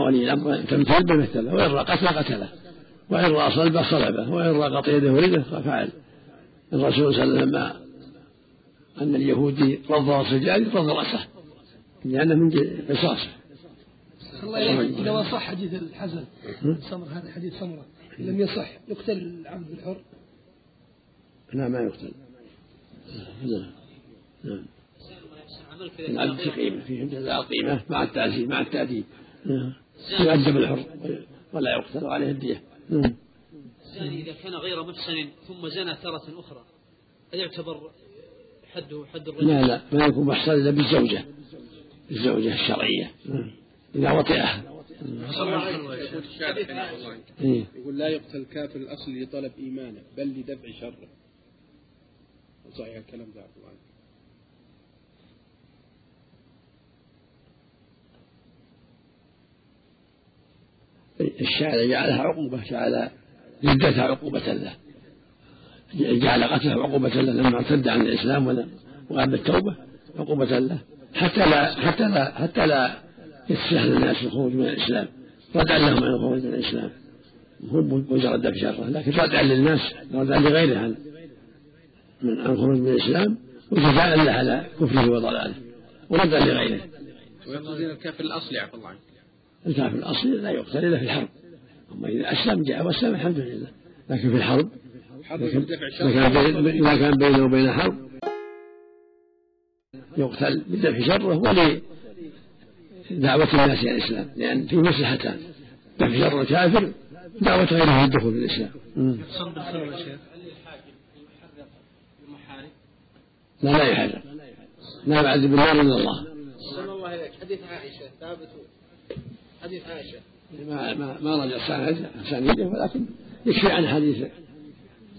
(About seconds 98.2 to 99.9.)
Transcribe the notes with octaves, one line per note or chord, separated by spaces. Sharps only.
F4 G#4